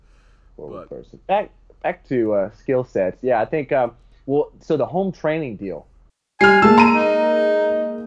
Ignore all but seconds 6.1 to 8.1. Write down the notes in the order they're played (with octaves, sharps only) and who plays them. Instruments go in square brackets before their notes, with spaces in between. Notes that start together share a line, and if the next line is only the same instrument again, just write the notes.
[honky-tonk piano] G3 [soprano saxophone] G#5 [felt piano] F6 C7
[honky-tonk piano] G#3 A#3 [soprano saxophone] A5 [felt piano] E6
[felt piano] A#5 D#7
[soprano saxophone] D#4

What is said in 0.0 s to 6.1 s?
horrible But- person. Back back to uh, skill sets. Yeah, I think. Um, well, so the home training deal,